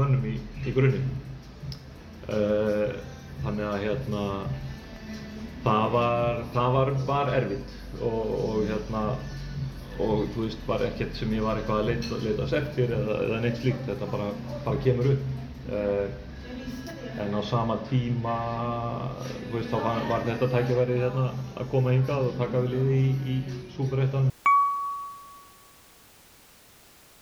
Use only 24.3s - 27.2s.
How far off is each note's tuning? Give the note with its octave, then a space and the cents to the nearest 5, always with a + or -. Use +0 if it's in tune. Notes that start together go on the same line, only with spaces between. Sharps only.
C#6 +30